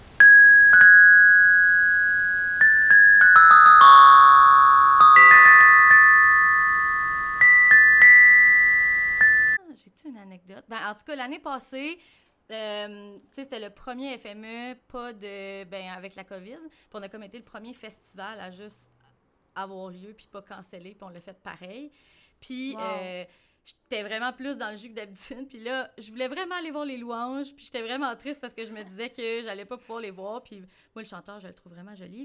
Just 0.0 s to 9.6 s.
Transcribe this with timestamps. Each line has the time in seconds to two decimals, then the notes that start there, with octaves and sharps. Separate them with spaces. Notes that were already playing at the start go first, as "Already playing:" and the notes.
0.20 G#6
0.73 F#6
0.81 G#6
2.61 A6
2.91 G#6
3.21 F#6
3.36 E6
3.51 D#6
3.66 D#6
3.81 C#6
5.01 D#6
5.16 B6
5.31 A6
5.46 A6
5.61 A6
5.91 A6
7.41 B6
7.71 A6
8.02 B6
9.21 A6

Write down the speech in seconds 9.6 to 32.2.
J'ai-tu une anecdote? Ben, en tout cas, l'année passée, euh, tu sais, c'était le premier FME, pas de. Ben, avec la COVID. Puis on a comme été le premier festival à juste avoir lieu, puis pas canceller, puis on l'a fait pareil. Puis. Wow. euh, J'étais vraiment plus dans le jus que d'habitude. Puis là, je voulais vraiment aller voir les louanges. Puis j'étais vraiment triste parce que je me disais que j'allais pas pouvoir les voir. Puis moi, le chanteur, je le trouve vraiment joli.